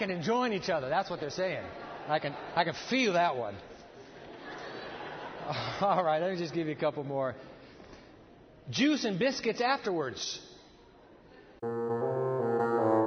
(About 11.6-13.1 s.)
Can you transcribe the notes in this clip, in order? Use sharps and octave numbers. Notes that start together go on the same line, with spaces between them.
A#2
A#2
C3
A#2
A#2
A2